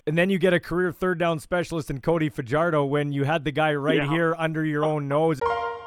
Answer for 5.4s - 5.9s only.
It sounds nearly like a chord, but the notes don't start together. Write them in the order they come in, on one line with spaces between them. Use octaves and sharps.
A#4 C6 F5